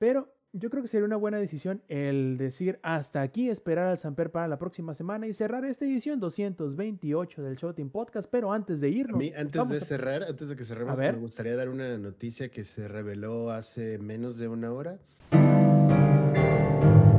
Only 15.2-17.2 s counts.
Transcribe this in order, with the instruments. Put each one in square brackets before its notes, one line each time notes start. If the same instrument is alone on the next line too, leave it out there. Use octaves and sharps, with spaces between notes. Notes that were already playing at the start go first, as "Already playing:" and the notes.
[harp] D3 F3 G3 B3 D#4 E4
C2 C#3 D7
D#1 D2 C#4 G4 A6 C7
G1 A2 D#3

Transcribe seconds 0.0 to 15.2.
Pero yo creo que sería una buena decisión el decir hasta aquí, esperar al Samper para la próxima semana y cerrar esta edición 228 del Showtime Podcast. Pero antes de irnos. A mí, antes de cerrar, antes de que cerremos, me gustaría dar una noticia que se reveló hace menos de una hora.